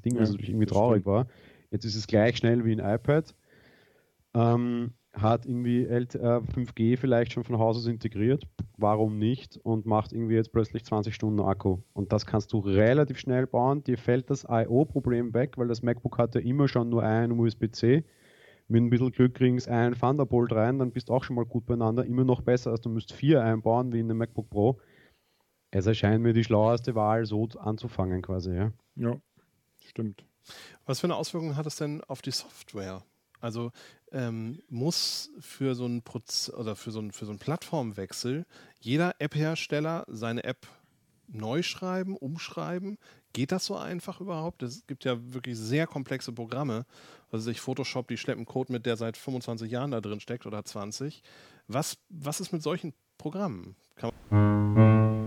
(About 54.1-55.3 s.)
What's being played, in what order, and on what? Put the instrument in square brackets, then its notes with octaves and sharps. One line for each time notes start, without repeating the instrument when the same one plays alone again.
[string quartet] G#2
A2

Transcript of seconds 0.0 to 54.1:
Ding, Ja, was natürlich irgendwie traurig stimmt. war. Jetzt ist es gleich schnell wie ein iPad. Ähm, hat irgendwie LT, äh, 5G vielleicht schon von Haus aus integriert, warum nicht? Und macht irgendwie jetzt plötzlich 20 Stunden Akku. Und das kannst du relativ schnell bauen. Dir fällt das I.O.-Problem weg, weil das MacBook hat ja immer schon nur einen USB-C. Mit ein bisschen Glück kriegen es einen Thunderbolt rein, dann bist du auch schon mal gut beieinander. Immer noch besser, als du müsst vier einbauen, wie in einem MacBook Pro. Es erscheint mir die schlaueste Wahl, so anzufangen quasi, ja. Ja, stimmt. Was für eine Auswirkung hat es denn auf die Software? Also ähm, muss für so einen Proz oder für so einen, für so einen Plattformwechsel jeder App-Hersteller seine App neu schreiben, umschreiben? Geht das so einfach überhaupt? Es gibt ja wirklich sehr komplexe Programme. Also sich Photoshop, die schleppen Code mit, der seit 25 Jahren da drin steckt oder 20. Was, was ist mit solchen Programmen? Kann